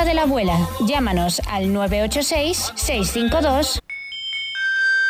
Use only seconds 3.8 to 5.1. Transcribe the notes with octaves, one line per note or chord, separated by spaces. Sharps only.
C#7
G7
C#7
G6
G6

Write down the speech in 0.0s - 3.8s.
de la abuela. Llámanos al 986 652